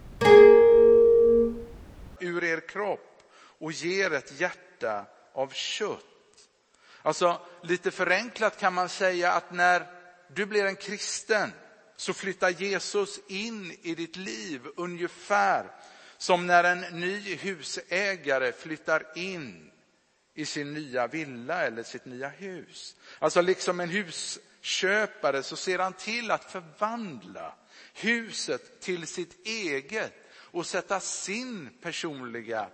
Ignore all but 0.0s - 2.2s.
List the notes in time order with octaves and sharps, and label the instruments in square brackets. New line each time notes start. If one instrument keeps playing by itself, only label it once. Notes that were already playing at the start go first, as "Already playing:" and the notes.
[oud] A#3 G#4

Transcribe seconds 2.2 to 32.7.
ur er kropp och ge er ett hjärta av kött. Alltså lite förenklat kan man säga att när du blir en kristen så flyttar Jesus in i ditt liv ungefär som när en ny husägare flyttar in i sin nya villa eller sitt nya hus. Alltså liksom en husköpare så ser han till att förvandla huset till sitt eget och sätta sin personliga